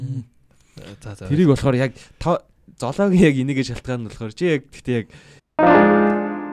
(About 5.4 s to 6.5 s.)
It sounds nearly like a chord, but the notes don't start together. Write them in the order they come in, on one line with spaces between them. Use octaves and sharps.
D#4 F3 D4 F4 G#3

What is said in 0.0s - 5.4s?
За за. Тэрийг болохоор яг золоогийн яг энийгээ шалтгаан нь болохоор чи яг гэхдээ яг